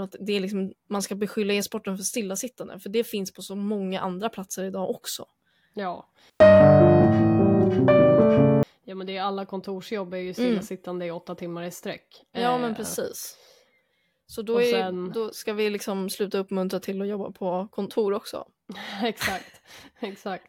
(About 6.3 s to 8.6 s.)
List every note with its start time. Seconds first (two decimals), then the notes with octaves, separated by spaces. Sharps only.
6.40 G2 D#5
6.60 D3
6.80 F3
7.00 A2
7.19 E3
7.39 G3
7.59 F#3
7.78 C3
7.88 D5
7.99 D#3
8.18 A3
8.37 C#3